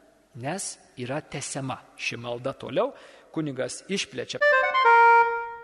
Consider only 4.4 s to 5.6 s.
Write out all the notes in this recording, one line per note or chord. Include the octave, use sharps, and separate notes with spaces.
D5
C5
F#5
C6
A#4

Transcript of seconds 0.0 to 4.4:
nes yra tesiama ši malda toliau. Kunigas išplečia